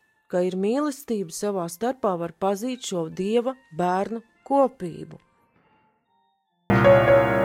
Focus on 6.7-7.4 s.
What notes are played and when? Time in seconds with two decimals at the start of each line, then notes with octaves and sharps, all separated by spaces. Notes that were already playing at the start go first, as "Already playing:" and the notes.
Already playing: C2 A#2
6.84 C#5
7.08 C#5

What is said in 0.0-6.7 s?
ka ir mīlestība savā starpā, var pazīt šo dieva bērnu kopību.